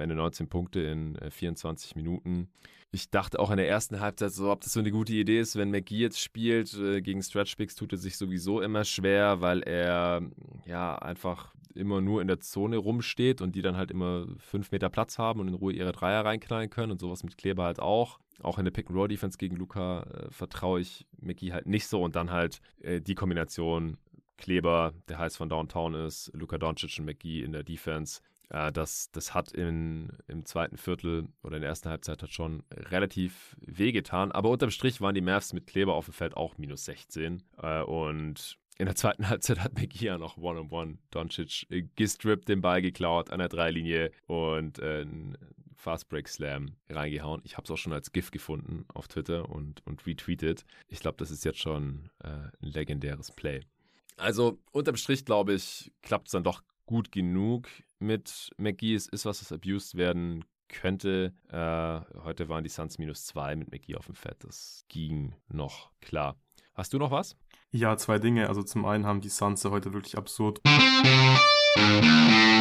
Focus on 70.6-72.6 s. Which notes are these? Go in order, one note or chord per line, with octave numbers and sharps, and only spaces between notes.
D3
C4
C3
D5
G#2
D#2
A2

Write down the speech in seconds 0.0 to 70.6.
Ende 19 Punkte in äh, 24 Minuten. Ich dachte auch in der ersten Halbzeit so, ob das so eine gute Idee ist, wenn McGee jetzt spielt. Äh, gegen Stretchbigs tut er sich sowieso immer schwer, weil er ja einfach immer nur in der Zone rumsteht und die dann halt immer fünf Meter Platz haben und in Ruhe ihre Dreier reinknallen können und sowas mit Kleber halt auch. Auch in der Pick-and-Roll-Defense gegen Luca äh, vertraue ich McGee halt nicht so und dann halt äh, die Kombination Kleber, der heiß von Downtown ist, Luca Doncic und McGee in der Defense. Äh, das, das hat in, im zweiten Viertel oder in der ersten Halbzeit hat schon relativ wehgetan. Aber unterm Strich waren die Mavs mit Kleber auf dem Feld auch minus 16. Äh, und in der zweiten Halbzeit hat McGee noch One-on-One Doncic äh, gestrippt, den Ball geklaut an der Dreilinie und äh, einen Fast Break Slam reingehauen. Ich habe es auch schon als GIF gefunden auf Twitter und, und retweetet. Ich glaube, das ist jetzt schon äh, ein legendäres Play. Also unterm Strich, glaube ich, klappt es dann doch gut genug mit McGee. Es ist was, das abused werden könnte. Äh, heute waren die Suns minus zwei mit McGee auf dem Fett. Das ging noch klar. Hast du noch was? Ja, zwei Dinge. Also zum einen haben die Suns ja heute wirklich absurd